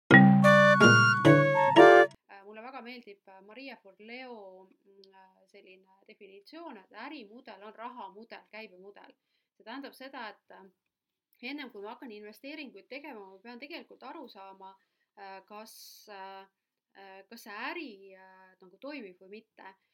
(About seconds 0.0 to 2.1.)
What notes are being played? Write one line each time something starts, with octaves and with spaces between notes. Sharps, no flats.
C2 C#3 G3 C6
D5 C#6 F#6
A#2 G#3 F6
D3 E3 C#5
A5 A#5
E4 F4 G4 A4 D5 A#5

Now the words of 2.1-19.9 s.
mulle väga meeldib Maria Forleo mm, selline definitsioon, et ärimudel on rahamudel, käibemudel. see tähendab seda, et ennem kui ma hakkan investeeringuid tegema, ma pean tegelikult aru saama, äh, kas, äh, äh, kas see äri nagu toimib või mitte.